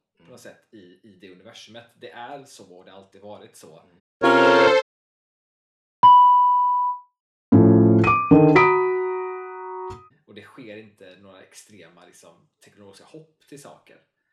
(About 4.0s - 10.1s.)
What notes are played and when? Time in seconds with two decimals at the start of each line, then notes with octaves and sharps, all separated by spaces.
4.22 C3 C#4 F4 A4 A#4 C5 C#5
6.03 B5
7.52 A2 F3 C#4
8.04 D6 D#7
8.31 D3 D#3
8.55 F#4 A#5 B5 D#6 B6 D7